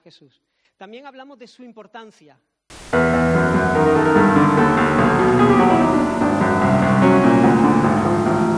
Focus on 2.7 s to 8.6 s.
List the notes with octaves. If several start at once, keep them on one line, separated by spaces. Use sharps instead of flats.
E2 B4
E2
F#2
F#2
D#3 A#4
A#4
D#3 A4
A#4
G2 A4
D3
D#2 A4
D#2
B1
B2
D#2 G#4
G4
F#3 F#4
E4
D#2 D#4
D4
D#2
G#1 D4
F#2
C2
C2
F#3 C#4
A#2
D2
D3
G#1
F3
A1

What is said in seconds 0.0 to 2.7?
Jesús. También hablamos de su importancia,